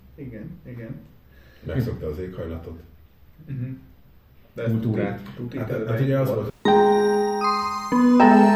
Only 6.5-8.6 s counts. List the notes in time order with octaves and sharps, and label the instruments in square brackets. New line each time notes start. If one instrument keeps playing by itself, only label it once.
[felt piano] G#3 G5 [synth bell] A#5
[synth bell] C6 D#6
B3
[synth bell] G#3 A4 E5 [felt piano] G5 A#5